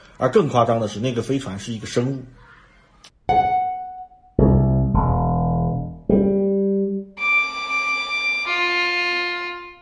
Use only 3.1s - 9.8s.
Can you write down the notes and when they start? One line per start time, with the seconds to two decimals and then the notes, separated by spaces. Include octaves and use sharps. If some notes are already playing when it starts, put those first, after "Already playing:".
3.29 F#5
4.38 C2
4.94 E1
6.09 G3
7.19 D6
8.47 F4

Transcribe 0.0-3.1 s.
而更夸张的是，那个飞船是一个生物，